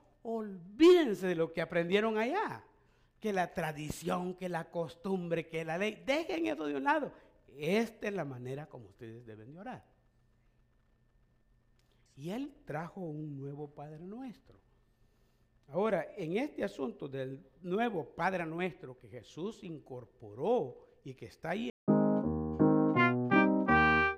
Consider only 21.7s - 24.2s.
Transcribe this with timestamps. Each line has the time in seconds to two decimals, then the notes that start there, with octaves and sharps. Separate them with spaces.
21.88 D#3 G#3 C4 D#4
22.23 D#2
22.59 D#3 G#3 C4
22.95 B2 F4
23.31 G3 C4 D#4 G4
23.68 D#2 G4